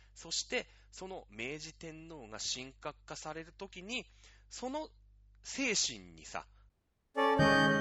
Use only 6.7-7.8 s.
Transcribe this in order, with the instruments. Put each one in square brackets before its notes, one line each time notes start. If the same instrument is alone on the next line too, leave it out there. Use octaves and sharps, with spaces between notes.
[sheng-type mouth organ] C#4 A4 D5
[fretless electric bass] D#3 G#3 [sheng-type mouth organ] C#4 D#5 G6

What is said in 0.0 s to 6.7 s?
そして、その明治天皇が神格化される時に、その精神にさ、